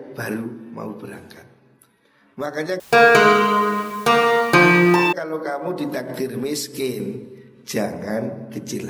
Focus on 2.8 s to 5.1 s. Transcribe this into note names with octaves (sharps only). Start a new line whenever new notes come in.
A#3
G#3
A#3
F3
A5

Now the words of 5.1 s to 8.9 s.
kalau kamu ditakdir miskin, jangan kecil